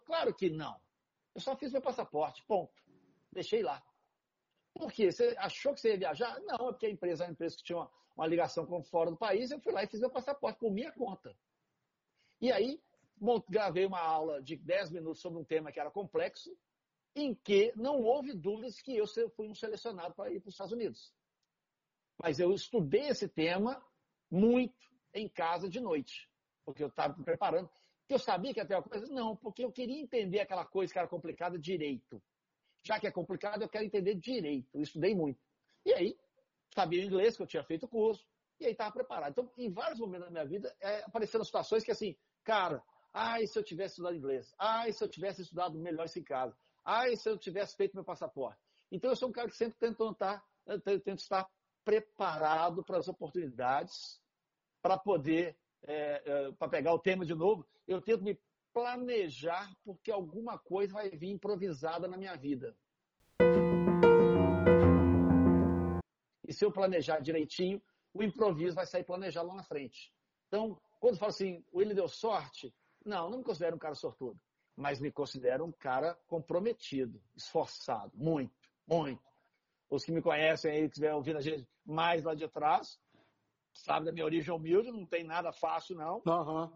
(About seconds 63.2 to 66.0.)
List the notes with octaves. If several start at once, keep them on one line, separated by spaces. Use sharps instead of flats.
F3 B4
F3
F3
F3
F3 A#4
F3
F#2
F#2
F3 B4
F2
F2
F2
F2
F3
F3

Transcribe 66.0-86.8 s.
E se eu planejar direitinho, o improviso vai sair planejado lá na frente. Então, quando eu falo assim, o Willi deu sorte, não, não me considero um cara sortudo, mas me considero um cara comprometido, esforçado, muito, muito. Os que me conhecem aí, que estiver ouvindo a gente mais lá de trás, sabe da minha origem humilde, não tem nada fácil, não. Aham.